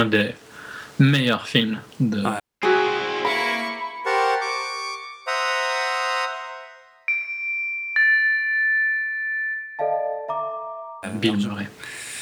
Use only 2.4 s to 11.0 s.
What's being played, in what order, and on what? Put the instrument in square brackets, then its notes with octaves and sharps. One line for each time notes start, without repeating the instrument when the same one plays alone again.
[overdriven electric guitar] C4 E4 [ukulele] F#4 G#4
[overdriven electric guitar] A#3 [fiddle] E4 C#6 [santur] B5
[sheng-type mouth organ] G4 A#4 C5 F#5 A5 C#6
C#6 D6
C5 E5 F#5 A#5 D#6
[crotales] D7
A6
[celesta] A4 D5 D#5 F5 A5
E5 A#5 D6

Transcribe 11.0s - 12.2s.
Bill Murray.